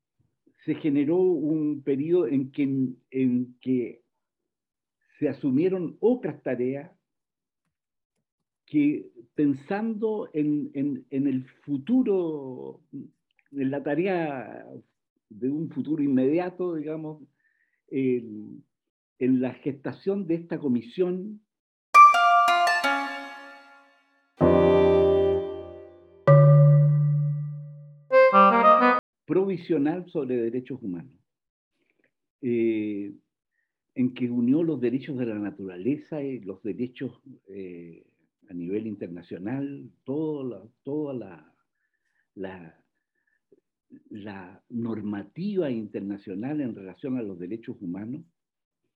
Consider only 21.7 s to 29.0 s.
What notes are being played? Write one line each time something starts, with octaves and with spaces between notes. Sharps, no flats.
D6
F5
F4
A5
C#4
F2 D4 G4 B4 D#5
D3
C5
G3
A#3
D#5
B3